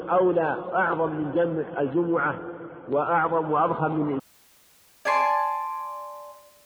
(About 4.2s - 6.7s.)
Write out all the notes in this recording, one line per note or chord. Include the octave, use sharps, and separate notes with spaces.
D5 G#5 A5 C6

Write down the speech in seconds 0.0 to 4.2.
أولى أعظم من جمع الجمعة وأعظم وأضخم من